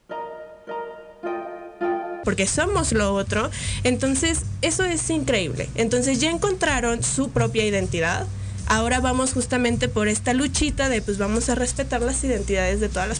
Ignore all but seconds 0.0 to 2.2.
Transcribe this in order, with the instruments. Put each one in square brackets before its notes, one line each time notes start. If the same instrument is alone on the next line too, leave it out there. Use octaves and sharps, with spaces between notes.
[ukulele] A#4 D#5 A#5
A#4 D#5 A#5
F4 A4 D#5 G5
F4 A4 D#5 G5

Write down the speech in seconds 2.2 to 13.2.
porque somos lo otro, entonces eso es increíble. Entonces ya encontraron su propia identidad. Ahora vamos justamente por esta luchita de pues vamos a respetar las identidades de todas las